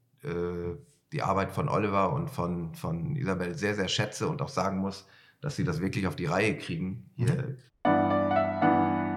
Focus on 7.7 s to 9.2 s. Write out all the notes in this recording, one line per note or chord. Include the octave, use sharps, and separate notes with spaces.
G2 E3 B3 D5 F#5
D5
F#5
E5
G2 E3 B3 D5 F#5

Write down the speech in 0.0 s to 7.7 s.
äh, die Arbeit von Oliver und von, von Isabel sehr, sehr schätze und auch sagen muss, dass sie das wirklich auf die Reihe kriegen, hier mhm.